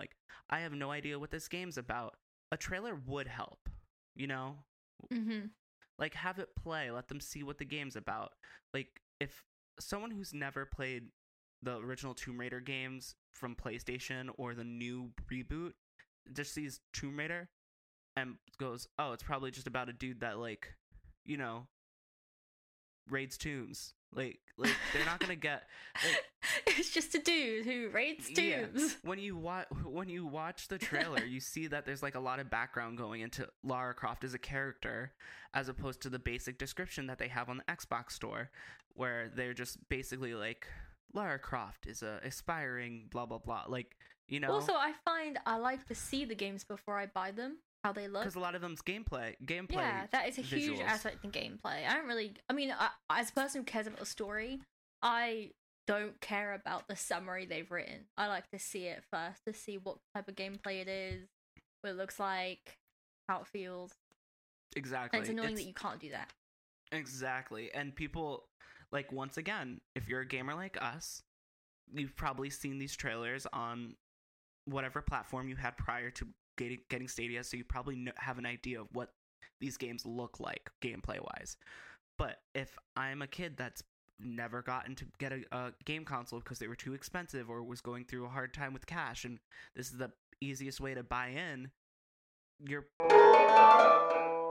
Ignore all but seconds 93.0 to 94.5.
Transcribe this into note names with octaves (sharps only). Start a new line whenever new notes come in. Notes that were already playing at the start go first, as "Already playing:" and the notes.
Already playing: E3
G#4 A#4
A3
C#5 D#5
A3
D5 E5
F5
E3 D5 E5
E3